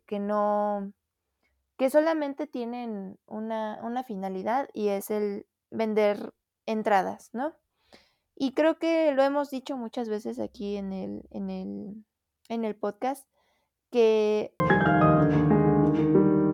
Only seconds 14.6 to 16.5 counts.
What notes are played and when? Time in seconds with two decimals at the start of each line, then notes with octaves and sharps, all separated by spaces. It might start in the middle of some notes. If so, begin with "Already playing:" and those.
Already playing: F1 D#2 C5 C6
14.69 G3 G#5 G#6
14.81 G6
14.85 D#3 F5 F6
15.01 D#2 D#5 D#6
15.18 D3
15.33 D#2
15.50 G#3
15.66 D3
15.83 D#3
15.98 D#3
16.15 G3